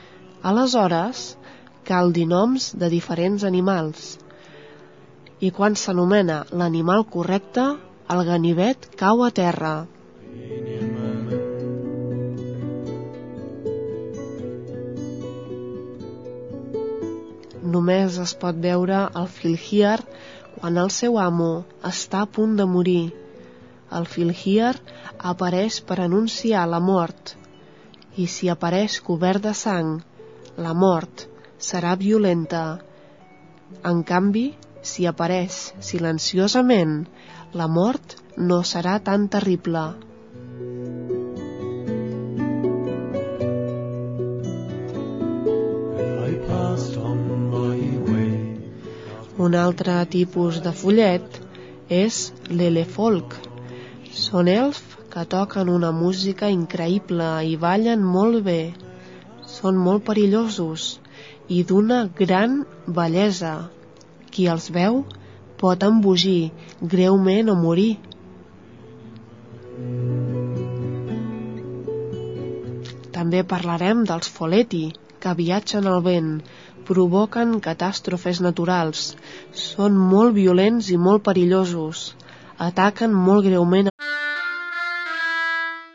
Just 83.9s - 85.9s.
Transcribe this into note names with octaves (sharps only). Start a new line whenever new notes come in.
D4
F4
F4
E4